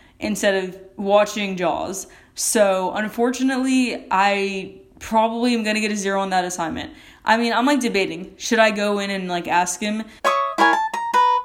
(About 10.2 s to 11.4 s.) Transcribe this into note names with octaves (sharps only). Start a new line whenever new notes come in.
C#5 E5 C#6 D#6
E4 A#4 C#5 G#5
A5
A#5
B4 A#5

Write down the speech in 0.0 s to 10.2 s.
instead of watching Jaws. So unfortunately, I probably am gonna get a zero on that assignment. I mean, I'm like debating should I go in and like ask him